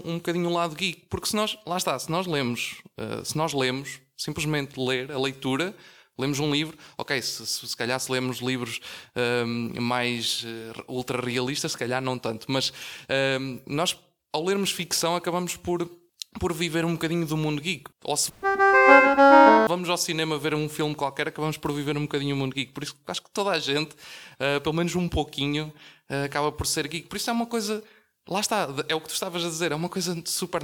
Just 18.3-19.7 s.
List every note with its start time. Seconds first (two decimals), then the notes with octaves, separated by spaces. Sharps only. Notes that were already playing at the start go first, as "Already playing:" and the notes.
18.43 G4
18.58 G4
18.73 C5
18.88 C#4
19.02 C#4
19.17 C#4
19.31 D#4
19.46 A3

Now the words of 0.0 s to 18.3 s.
um bocadinho um lado geek. Porque se nós, lá está, se nós lemos, uh, se nós lemos, simplesmente ler a leitura lemos um livro, ok, se, se, se calhar se lemos livros um, mais uh, ultra realistas, se calhar não tanto, mas um, nós ao lermos ficção acabamos por por viver um bocadinho do mundo geek. Ou se